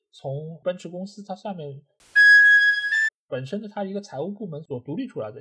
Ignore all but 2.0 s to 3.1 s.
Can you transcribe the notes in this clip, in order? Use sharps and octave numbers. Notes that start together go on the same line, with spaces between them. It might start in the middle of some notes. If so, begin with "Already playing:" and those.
G#6
A6